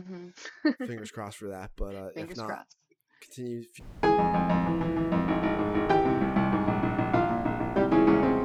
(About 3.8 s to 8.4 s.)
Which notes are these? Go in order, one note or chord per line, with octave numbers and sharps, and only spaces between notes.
E3 G#4 G#5
F2
F2
F2
E3
E3
E3
F2
G#1
G#1
G#2
G#1
E3 G4 G5
C3
C2
C2
G#2
A#1
A#1
A#1
A#1 F4 F5
A#2
A#1
A#1
C3 G3 G4
C#3 E3 C#4
E2 C#3 C#4
C4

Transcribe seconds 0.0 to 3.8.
Mhm. Fingers crossed for that. But uh, if not, crossed. Continue